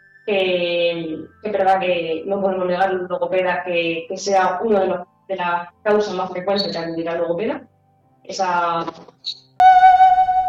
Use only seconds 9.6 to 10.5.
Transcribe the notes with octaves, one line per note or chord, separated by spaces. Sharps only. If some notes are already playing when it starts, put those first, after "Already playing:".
Already playing: F#5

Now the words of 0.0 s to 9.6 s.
que, es verdad que no podemos negar un logopeda que, que sea una de, de, las causas más frecuentes de acudir al logopeda, esa,